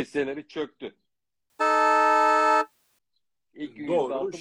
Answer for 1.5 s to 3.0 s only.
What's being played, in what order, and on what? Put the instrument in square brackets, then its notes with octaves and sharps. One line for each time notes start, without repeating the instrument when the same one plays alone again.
[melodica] D#4 A4 A5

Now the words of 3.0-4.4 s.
İlk gün Doğru. %6,5